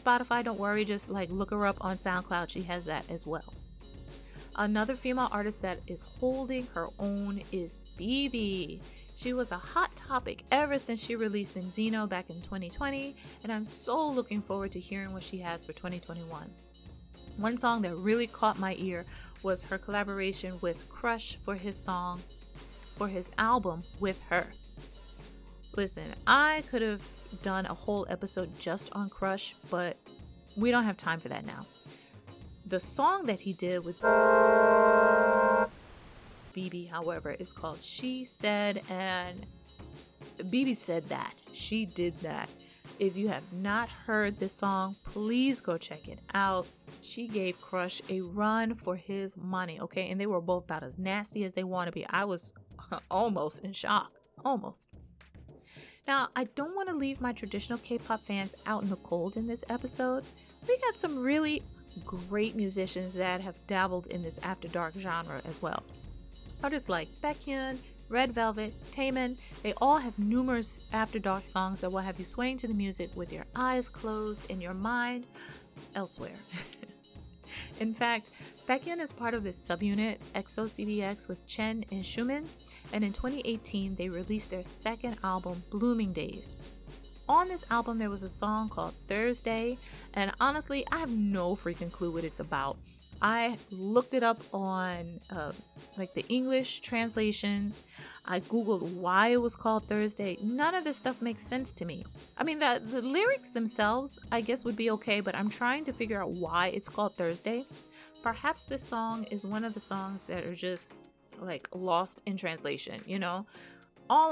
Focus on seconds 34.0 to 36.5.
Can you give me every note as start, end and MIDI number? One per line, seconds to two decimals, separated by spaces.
34.03 35.63 56
34.03 35.63 57
34.03 35.63 70
34.03 35.63 72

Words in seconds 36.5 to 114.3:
BIBI, however, is called She Said, and BIBI said that. She did that. If you have not heard this song, please go check it out. She gave Crush a run for his money, okay? And they were both about as nasty as they want to be. I was almost in shock. Almost. Now, I don't want to leave my traditional K pop fans out in the cold in this episode. We got some really great musicians that have dabbled in this after dark genre as well. Artists like Baekhyun, Red Velvet, Taemin, they all have numerous after dark songs that will have you swaying to the music with your eyes closed and your mind elsewhere. in fact, Baekhyun is part of this subunit EXO CBX with Chen and Xiumin, and in 2018 they released their second album, Blooming Days on this album, there was a song called Thursday, and honestly, I have no freaking clue what it's about. I looked it up on uh, like the English translations. I googled why it was called Thursday. None of this stuff makes sense to me. I mean, the, the lyrics themselves, I guess, would be okay, but I'm trying to figure out why it's called Thursday. Perhaps this song is one of the songs that are just like lost in translation, you know? All